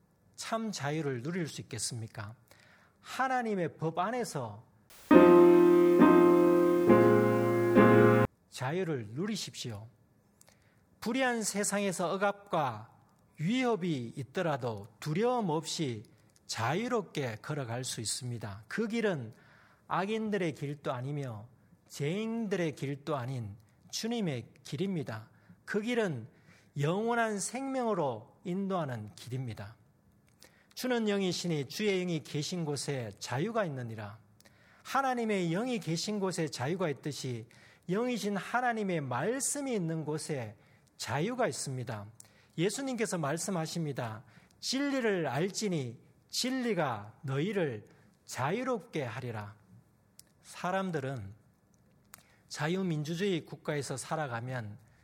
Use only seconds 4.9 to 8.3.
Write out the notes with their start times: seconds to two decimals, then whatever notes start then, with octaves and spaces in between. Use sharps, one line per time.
5.11 F3 C4 D#4
5.99 F3 C4 D#4
6.87 A#2 G#3 C4
7.75 A#2 G#3 C4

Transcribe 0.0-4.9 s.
참 자유를 누릴 수 있겠습니까? 하나님의 법 안에서